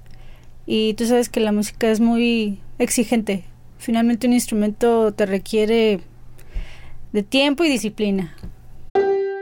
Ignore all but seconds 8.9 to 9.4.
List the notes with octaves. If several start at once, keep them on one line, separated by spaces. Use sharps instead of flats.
G4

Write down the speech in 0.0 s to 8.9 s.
Y tú sabes que la música es muy exigente. Finalmente un instrumento te requiere de tiempo y disciplina.